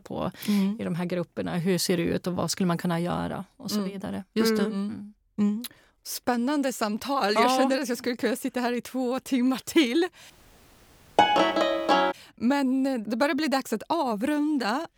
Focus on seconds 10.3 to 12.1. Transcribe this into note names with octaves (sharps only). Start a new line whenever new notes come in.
F#5 G#5
F#3 A3 E4 C#5
E4 D#5
F#3 C#4 E4